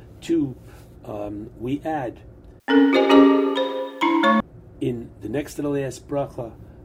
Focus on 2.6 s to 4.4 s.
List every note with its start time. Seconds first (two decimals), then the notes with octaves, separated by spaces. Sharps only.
2.68 C4 C#4 A4 A#4
2.93 F4 G4 C5 D#5 G#5
3.09 C#4 G4 G#4 D#5 A5 D6
3.56 C5 B5
4.01 D4 E4 A#5 B5
4.23 A3 C#5 C#6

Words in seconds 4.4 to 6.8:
in the next to the last bracha,